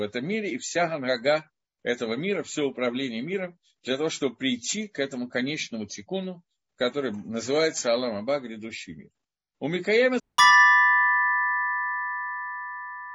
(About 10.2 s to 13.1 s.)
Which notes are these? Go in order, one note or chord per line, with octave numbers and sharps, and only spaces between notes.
B5 D6 A6 B6